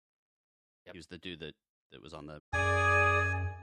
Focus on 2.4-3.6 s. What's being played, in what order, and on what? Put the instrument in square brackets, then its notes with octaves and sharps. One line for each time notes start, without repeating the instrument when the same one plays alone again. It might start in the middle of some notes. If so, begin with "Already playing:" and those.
[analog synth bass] F#2 [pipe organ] G#4 D5 D#6 [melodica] G#5